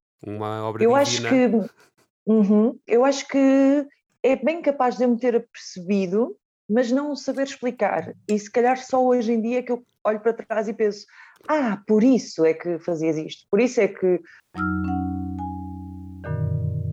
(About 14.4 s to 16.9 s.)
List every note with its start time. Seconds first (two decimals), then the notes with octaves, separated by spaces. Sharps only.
14.55 F2 F#3 D#4 E6 F6
14.84 C#4 F#5
15.39 G#5
16.24 F#2 A#2 D3 D#3